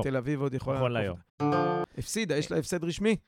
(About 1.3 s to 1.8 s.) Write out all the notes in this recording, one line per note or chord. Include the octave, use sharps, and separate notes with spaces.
D3
F3